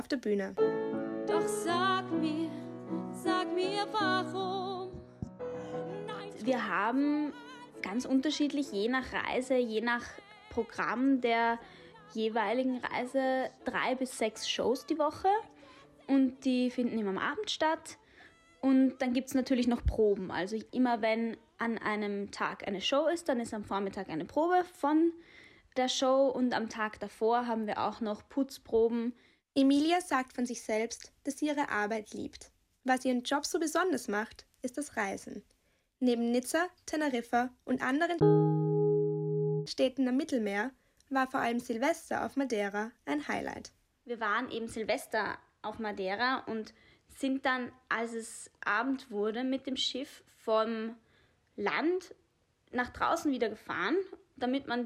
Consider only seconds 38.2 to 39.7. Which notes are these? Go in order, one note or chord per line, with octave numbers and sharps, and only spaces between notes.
D#3 G#4